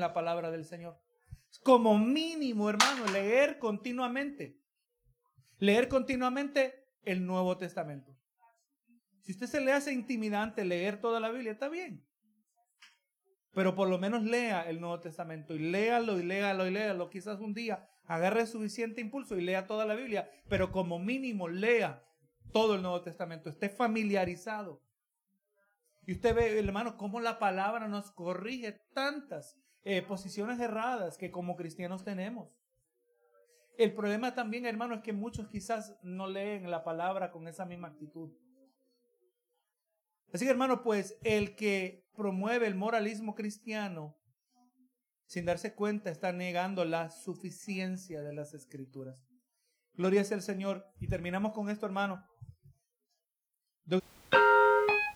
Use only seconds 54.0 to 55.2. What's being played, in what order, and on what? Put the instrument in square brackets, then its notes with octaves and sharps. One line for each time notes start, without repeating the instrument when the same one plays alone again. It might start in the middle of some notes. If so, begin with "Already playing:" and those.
[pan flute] G#4 [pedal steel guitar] C5 A#5 F6
[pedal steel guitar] G#5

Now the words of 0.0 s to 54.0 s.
la palabra del Señor. Como mínimo, hermano, leer continuamente. Leer continuamente el Nuevo Testamento. Si usted se le hace intimidante leer toda la Biblia, está bien. Pero por lo menos lea el Nuevo Testamento y léalo y léalo y léalo. Quizás un día agarre suficiente impulso y lea toda la Biblia. Pero como mínimo lea todo el Nuevo Testamento. Esté familiarizado y usted ve, hermano, cómo la palabra nos corrige tantas eh, posiciones erradas que como cristianos tenemos. El problema también, hermano, es que muchos quizás no leen la palabra con esa misma actitud. Así que, hermano, pues el que promueve el moralismo cristiano, sin darse cuenta, está negando la suficiencia de las escrituras. Gloria sea al Señor. Y terminamos con esto, hermano. Doy